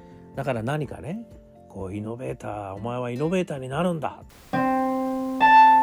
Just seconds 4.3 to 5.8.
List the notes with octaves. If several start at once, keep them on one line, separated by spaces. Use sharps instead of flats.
C4
A5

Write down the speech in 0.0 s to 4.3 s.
だから何かねこうイノベーターお前はイノベーターになるんだ。